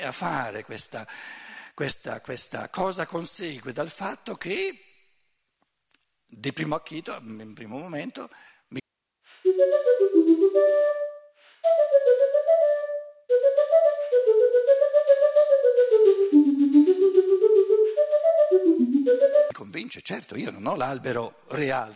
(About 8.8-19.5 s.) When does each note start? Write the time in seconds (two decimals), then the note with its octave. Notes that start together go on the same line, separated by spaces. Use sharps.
9.45 F#4
9.58 C#5
9.72 D5
9.86 B4
10.00 G4
10.14 E4
10.27 E4
10.41 G4
10.55 D5
11.64 E5
11.78 D5
11.92 C#5
12.06 B4
12.19 C#5
12.33 D5
12.47 E5
12.61 D5
13.30 B4
13.43 C#5
13.57 D5
13.71 E5
13.84 D5
14.12 B4
14.26 A4
14.40 B4
14.53 B4
14.67 C#5
14.80 D5
14.94 D5
15.07 C#5
15.21 D5
15.36 D5
15.50 C#5
15.63 B4
15.76 B4
15.91 A4
16.05 G4
16.32 D4
16.45 C#4
16.59 C#4
16.73 D4
16.86 F#4
17.01 G4
17.15 F#4
17.28 G4
17.41 A4
17.55 G4
17.69 A4
17.97 D5
18.11 D5
18.23 E5
18.37 D5
18.51 F#4
18.65 E4
18.79 B3
18.92 C#4
19.06 B4
19.20 C#5
19.33 D5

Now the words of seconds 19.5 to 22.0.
convince, certo io non ho l'albero reale,